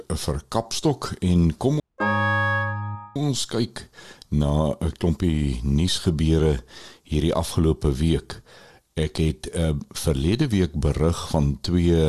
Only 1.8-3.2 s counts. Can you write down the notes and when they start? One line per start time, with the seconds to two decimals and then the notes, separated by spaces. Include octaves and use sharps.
2.00 G#2 C#5 G#5 A#5 D#6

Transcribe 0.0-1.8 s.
vir Kapstok en kom